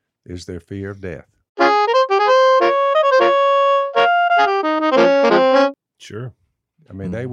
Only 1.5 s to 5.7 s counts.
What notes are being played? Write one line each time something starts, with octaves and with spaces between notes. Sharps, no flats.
C#4 F4 G#4
A#4
C5
G4
G#4
C5
F4 A#4 C#5
D#5
C#5
C5
F4 A#4 C#5
A#4 C#5 F5
F5
G#4
G4
D#4
D#4
C4
F3 A#3 C#4
A#3
F3 G#3 C4
C#4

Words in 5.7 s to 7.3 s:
Sure. I mean, they hmm.